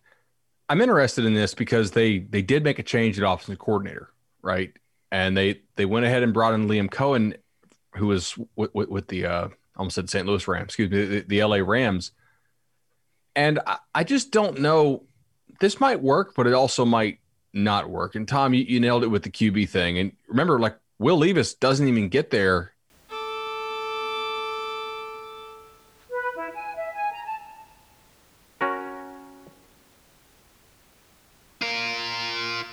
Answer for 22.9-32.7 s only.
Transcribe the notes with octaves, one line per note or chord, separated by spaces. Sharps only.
A4 D6
B4
E4
G#5
E5
G#5
A#5
A5
C#4 F#4 A#4
F4 A#4